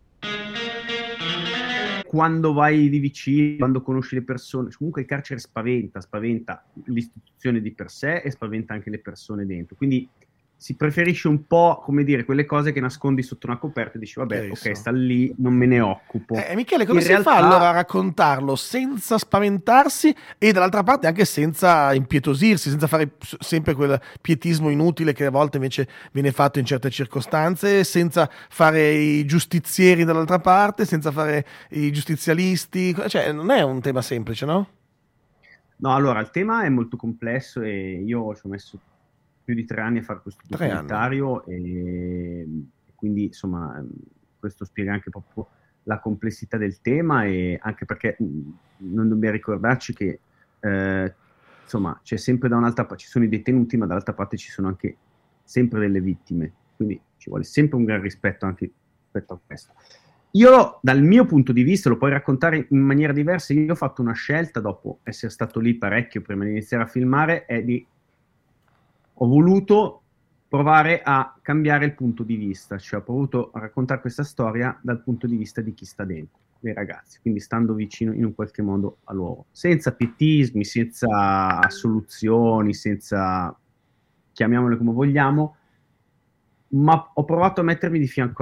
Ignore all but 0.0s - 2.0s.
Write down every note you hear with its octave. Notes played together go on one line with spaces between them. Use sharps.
G#3
A#3
A#3
E3
F3
A#3
B3
B3
G#3
G3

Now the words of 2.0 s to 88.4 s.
quando vai di vicino, quando conosci le persone, comunque il carcere spaventa, spaventa l'istituzione di per sé e spaventa anche le persone dentro. Quindi si preferisce un po', come dire, quelle cose che nascondi sotto una coperta e dici, vabbè, Penso. ok, sta lì, non me ne occupo. Eh, Michele, come In si realtà... fa allora a raccontarlo senza spaventarsi e dall'altra parte anche senza impietosirsi, senza fare sempre quel pietismo inutile che a volte invece viene fatto in certe circostanze, senza fare i giustizieri dall'altra parte, senza fare i giustizialisti, cioè non è un tema semplice, no? No, allora il tema è molto complesso e io ci ho messo più di tre anni a fare questo documentario e quindi insomma questo spiega anche proprio la complessità del tema e anche perché mm, non dobbiamo ricordarci che eh, insomma c'è sempre da un'altra parte, ci sono i detenuti ma dall'altra parte ci sono anche sempre delle vittime. Quindi ci vuole sempre un gran rispetto anche rispetto a questo io dal mio punto di vista lo puoi raccontare in maniera diversa. Io ho fatto una scelta dopo essere stato lì parecchio prima di iniziare a filmare è di ho voluto provare a cambiare il punto di vista, cioè ho voluto raccontare questa storia dal punto di vista di chi sta dentro, dei ragazzi, quindi stando vicino in un qualche modo a loro, senza pietismi, senza soluzioni, senza chiamiamole come vogliamo, ma ho provato a mettermi di fianco